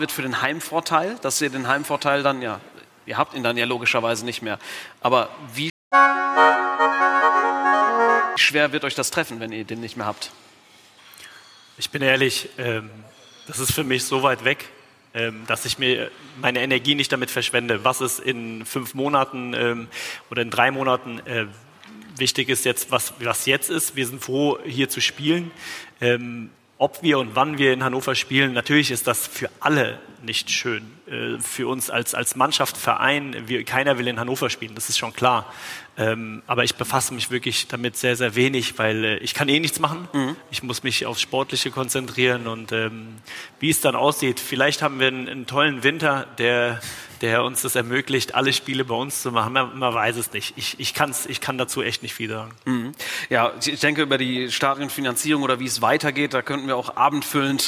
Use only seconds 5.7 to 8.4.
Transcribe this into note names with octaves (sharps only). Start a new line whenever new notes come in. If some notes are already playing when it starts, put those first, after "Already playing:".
C#4 C#5 F#5
F#4
C#4 A#4 D#5
C#4
C#4 A#4 D#5
G#5
F#4 C#5 F#5
C#5
C#4 A#4 D#5
G#4
C#4 A#4
F#4 C#5
D#5
G#4 C#5
A#3
A#4
F#4 G#4 C#5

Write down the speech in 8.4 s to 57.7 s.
schwer wird euch das treffen, wenn ihr den nicht mehr habt? Ich bin ehrlich, ähm, das ist für mich so weit weg, dass ich mir meine Energie nicht damit verschwende. Was ist in fünf Monaten ähm, oder in drei Monaten äh, wichtig ist jetzt, was, was jetzt ist. Wir sind froh, hier zu spielen. Ob wir und wann wir in Hannover spielen, natürlich ist das für alle nicht schön. Äh, für uns als, als Mannschaft, Verein, wir, keiner will in Hannover spielen, das ist schon klar. Ähm, aber ich befasse mich wirklich damit sehr, sehr wenig, weil äh, ich kann eh nichts machen. Mhm. Ich muss mich aufs Sportliche konzentrieren und ähm, wie es dann aussieht, vielleicht haben wir einen, einen tollen Winter, der der uns das ermöglicht, alle Spiele bei uns zu machen. Man, man weiß es nicht. Ich, ich, kann's, ich kann dazu echt nicht viel sagen. Mhm. Ja, ich denke über die Stadionfinanzierung oder wie es weitergeht, da könnten wir auch abendfüllend